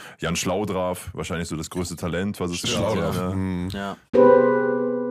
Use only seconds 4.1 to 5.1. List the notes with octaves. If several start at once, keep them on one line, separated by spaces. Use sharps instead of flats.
B3 C4 G4 G#4 B4 C5